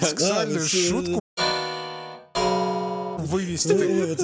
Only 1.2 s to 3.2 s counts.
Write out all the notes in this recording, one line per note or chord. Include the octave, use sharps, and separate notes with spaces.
D#3 A#3 B3 D4 F#4 A#4
B1 C#3 G#4 A#4 C6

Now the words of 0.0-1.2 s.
да. сексуальную А, шутку